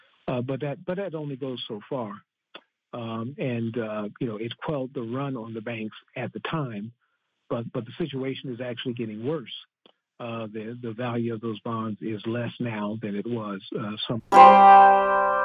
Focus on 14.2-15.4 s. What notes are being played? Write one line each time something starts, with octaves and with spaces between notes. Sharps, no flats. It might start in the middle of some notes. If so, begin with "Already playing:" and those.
G3 G4 C5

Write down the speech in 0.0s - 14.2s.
uh, but that but that only goes so far. Um, and uh, you know it quelled the run on the banks at the time, but but the situation is actually getting worse. Uh, the the value of those bonds is less now than it was uh, some